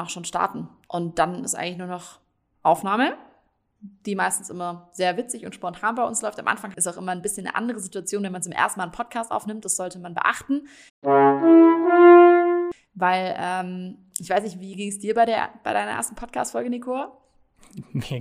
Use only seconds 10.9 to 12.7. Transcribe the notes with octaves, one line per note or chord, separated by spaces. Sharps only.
C#3
E4
F4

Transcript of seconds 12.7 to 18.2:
weil ähm, ich weiß nicht, wie ging es dir bei der bei deiner ersten Podcast-Folge, Nico? Mir